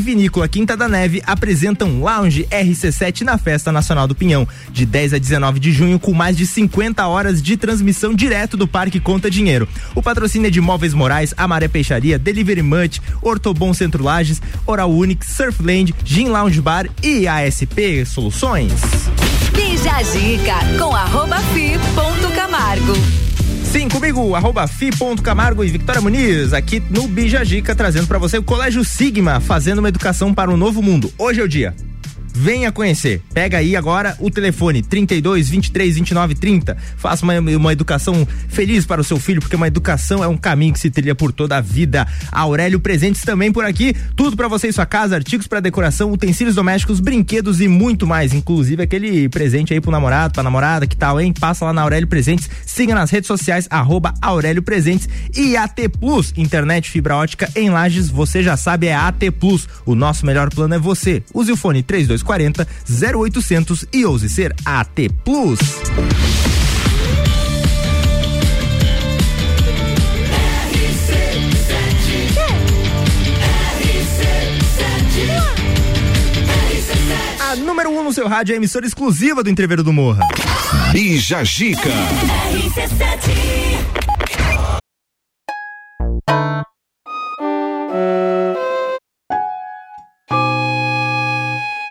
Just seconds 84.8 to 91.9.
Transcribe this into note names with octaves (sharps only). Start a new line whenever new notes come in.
G#5
A#1
D3 A3 D#4 B4
D#6
D4 G4
F#3 E5
C5
F#5 G#5
B2 D#4 C5 G#5 D6